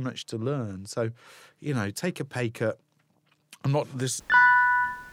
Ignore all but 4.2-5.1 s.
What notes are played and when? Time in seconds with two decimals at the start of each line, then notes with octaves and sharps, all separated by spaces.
4.30 B5 F#6 A6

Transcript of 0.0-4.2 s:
much to learn. So, you know, take a pay cut. I'm not. This